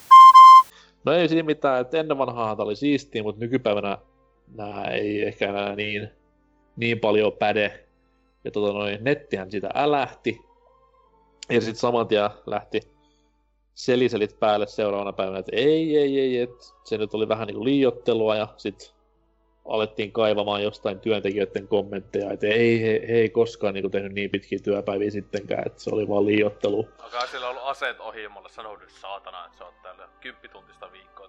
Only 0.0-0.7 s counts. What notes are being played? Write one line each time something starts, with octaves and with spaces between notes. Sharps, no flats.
C6
C6